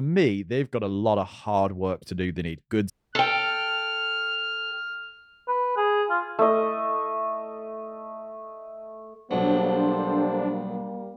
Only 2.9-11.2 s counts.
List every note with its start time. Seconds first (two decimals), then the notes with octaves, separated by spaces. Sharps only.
3.15 A4 G5 F6
5.48 B4
5.77 G#4
6.10 F4
6.39 A3 D#5
9.31 B1 F#3 G3 A#3 D4 A4 C5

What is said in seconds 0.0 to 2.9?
me, they've got a lot of hard work to do. They need good